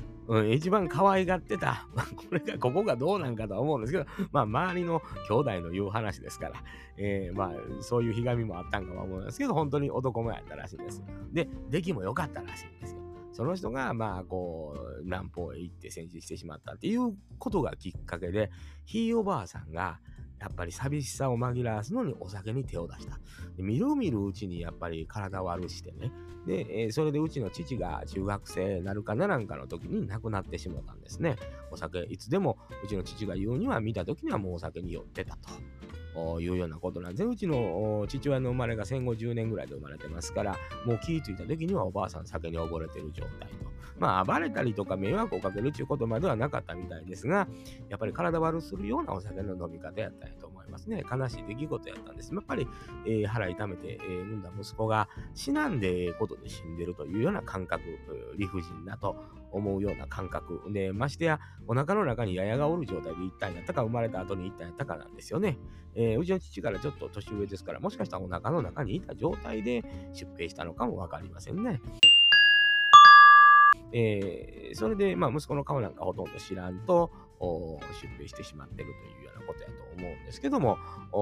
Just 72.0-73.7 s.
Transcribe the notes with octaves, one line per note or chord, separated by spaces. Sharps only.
F7
G#6
D6
G#6